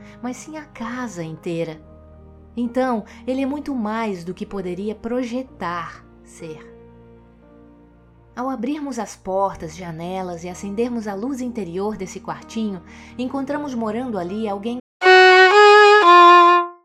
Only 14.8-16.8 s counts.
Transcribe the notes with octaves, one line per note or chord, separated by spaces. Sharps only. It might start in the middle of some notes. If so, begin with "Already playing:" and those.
F#4
G#4
F4